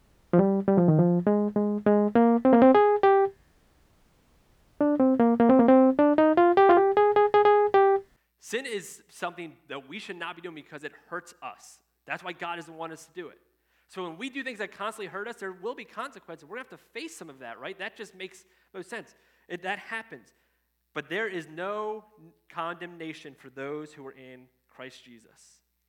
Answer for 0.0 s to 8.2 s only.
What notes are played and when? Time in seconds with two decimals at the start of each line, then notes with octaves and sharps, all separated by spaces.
0.33 F3
0.39 G3
0.68 G3
0.77 F3
0.88 D#3
0.98 F3
1.27 G#3
1.56 G#3
1.86 G#3
2.15 A#3
2.45 C4
2.53 A#3
2.62 C4
2.75 G#4
3.03 G4
4.81 D4
5.00 C4
5.20 A#3
5.40 A#3
5.49 C4
5.59 A#3
5.69 C4
5.99 D4
6.18 D#4
6.37 F4
6.57 G4
6.69 F4
6.77 G4
6.97 G#4
7.16 G#4
7.34 G#4
7.45 G#4
7.74 G4